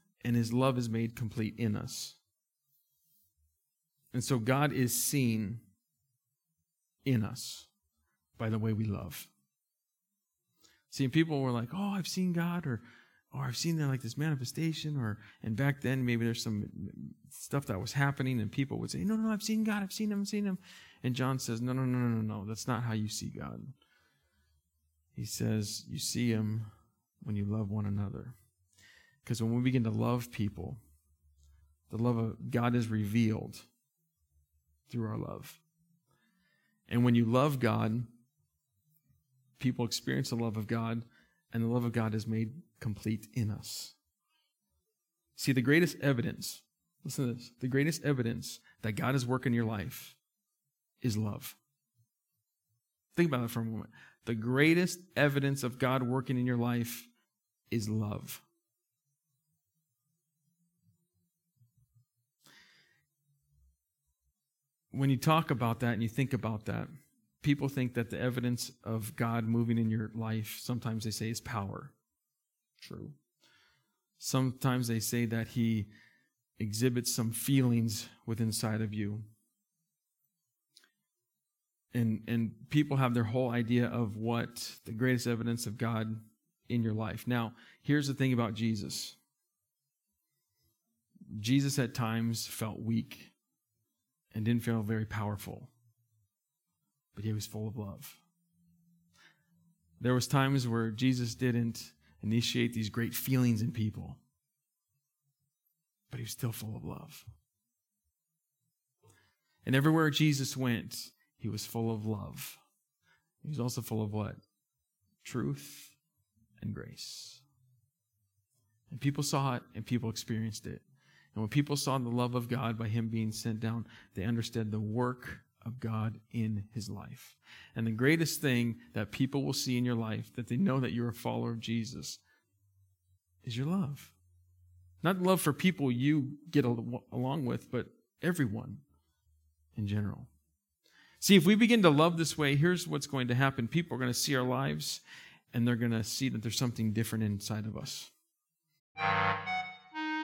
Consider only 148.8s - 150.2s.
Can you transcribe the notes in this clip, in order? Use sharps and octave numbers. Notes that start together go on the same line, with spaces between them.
G2 D#3 F#3 G5
F#5
D#4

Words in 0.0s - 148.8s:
and his love is made complete in us. And so God is seen in us by the way we love. See, people were like, "Oh, I've seen God," or "Oh, I've seen that like this manifestation," or and back then maybe there's some stuff that was happening, and people would say, "No, no, I've seen God. I've seen Him. I've seen Him." And John says, "No, no, no, no, no, no. That's not how you see God. he says, You see him when you love one another. Because when we begin to love people, the love of God is revealed through our love. And when you love God, people experience the love of God, and the love of God is made complete in us. See, the greatest evidence, listen to this, the greatest evidence that God is working in your life is love. Think about that for a moment. The greatest evidence of God working in your life is love. When you talk about that and you think about that, people think that the evidence of God moving in your life, sometimes they say is power. True. Sometimes they say that he exhibits some feelings within inside of you. And, and people have their whole idea of what the greatest evidence of God in your life. Now, here's the thing about Jesus. Jesus at times felt weak and didn't feel very powerful, but he was full of love. There was times where Jesus didn't initiate these great feelings in people, but he was still full of love. And everywhere Jesus went, he was full of love. He was also full of what? Truth and grace. And people saw it and people experienced it. And when people saw the love of God by him being sent down, they understood the work of God in his life. And the greatest thing that people will see in your life, that they know that you're a follower of Jesus, is your love. Not love for people you get along with, but everyone in general. See, if we begin to love this way, here's what's going to happen. People are going to see our lives and they're going to see that there's something different inside of us.